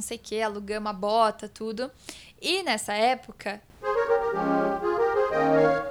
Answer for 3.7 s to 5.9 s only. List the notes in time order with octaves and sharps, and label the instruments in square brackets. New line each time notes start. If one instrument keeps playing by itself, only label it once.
[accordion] G#4 C5
A#4 C#5
G4 A#4
G4 A#4
F3 G#3 C#4 G4
F4 G#4
G4 A#4
G#4 C5
D#3 A#3 C#4 D#5 G5
D#5
C#5 F5